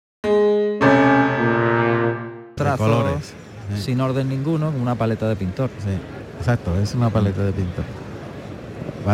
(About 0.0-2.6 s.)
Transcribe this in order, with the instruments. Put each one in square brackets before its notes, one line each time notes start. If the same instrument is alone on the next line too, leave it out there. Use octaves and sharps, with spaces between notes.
[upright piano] G#3
[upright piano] E1 C3 A3 [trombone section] C#4
[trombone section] A#2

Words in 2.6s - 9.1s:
trazos, colores. Sin orden ninguno, una paleta de pintor. sí, exacto, es una paleta de pintor. Va